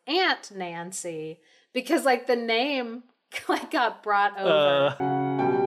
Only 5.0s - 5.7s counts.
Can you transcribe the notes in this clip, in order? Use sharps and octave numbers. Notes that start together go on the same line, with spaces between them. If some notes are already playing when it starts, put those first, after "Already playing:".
Already playing: C#3 F#3 F#5
B2 G3 G5